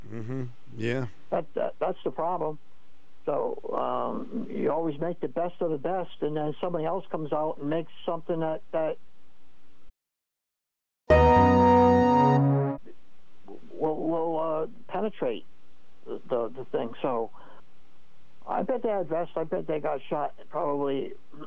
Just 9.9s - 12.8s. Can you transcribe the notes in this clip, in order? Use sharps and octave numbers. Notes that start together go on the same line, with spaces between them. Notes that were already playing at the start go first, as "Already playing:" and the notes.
D#2 B3 D#5 A#5
F#2
C#3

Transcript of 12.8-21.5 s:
will will uh, penetrate the the thing. So I bet they had vests. I bet they got shot probably